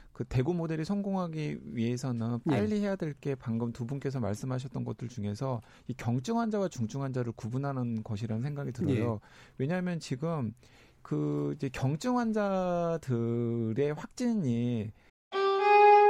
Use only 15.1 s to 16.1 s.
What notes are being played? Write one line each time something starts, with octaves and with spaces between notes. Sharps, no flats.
G4
G#4